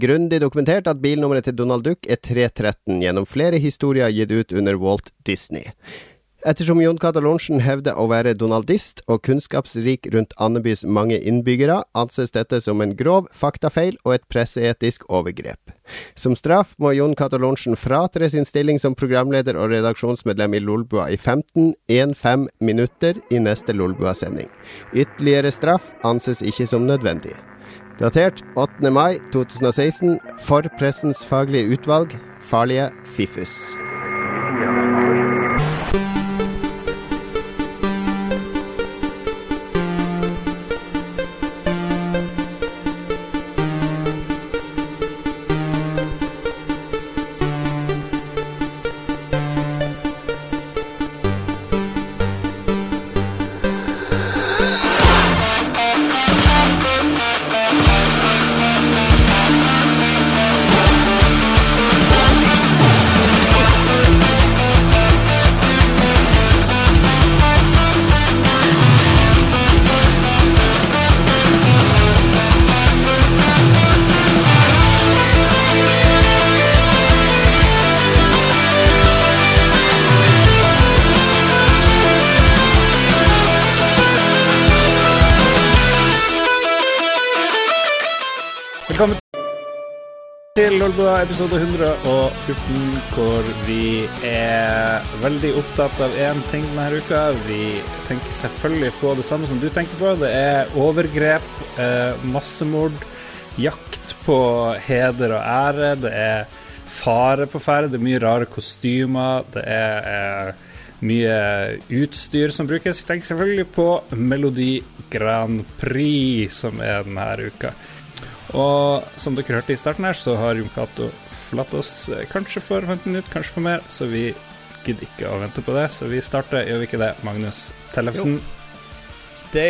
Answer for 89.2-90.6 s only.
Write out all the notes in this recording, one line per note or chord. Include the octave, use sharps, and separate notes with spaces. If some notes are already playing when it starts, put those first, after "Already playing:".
D5